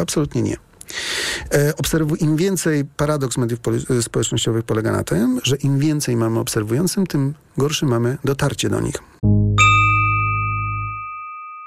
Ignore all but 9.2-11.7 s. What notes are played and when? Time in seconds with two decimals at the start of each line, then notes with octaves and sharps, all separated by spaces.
9.23 G#1 G#2
9.58 D#6 D7 E7